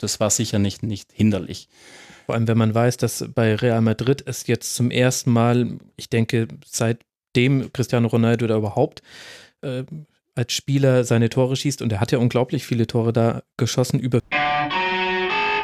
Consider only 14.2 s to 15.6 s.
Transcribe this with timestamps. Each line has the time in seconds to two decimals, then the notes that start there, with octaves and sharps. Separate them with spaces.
14.32 D3
14.71 F#4 A#5
15.30 G#4 A5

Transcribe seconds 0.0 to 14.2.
das war sicher nicht, nicht hinderlich. Vor allem, wenn man weiß, dass bei Real Madrid es jetzt zum ersten Mal, ich denke, seit dem Cristiano Ronaldo da überhaupt äh, als Spieler seine Tore schießt und er hat ja unglaublich viele Tore da geschossen, über